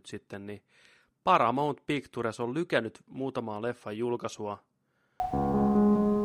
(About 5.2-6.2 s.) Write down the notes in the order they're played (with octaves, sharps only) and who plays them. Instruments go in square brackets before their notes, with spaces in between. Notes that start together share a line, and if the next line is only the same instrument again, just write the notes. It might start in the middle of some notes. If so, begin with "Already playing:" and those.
Already playing: [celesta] F#5
[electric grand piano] C#2
G#3
G#3
G#3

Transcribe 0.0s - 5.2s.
sitten, niin Paramount Pictures on lykännyt muutamaa leffan julkaisua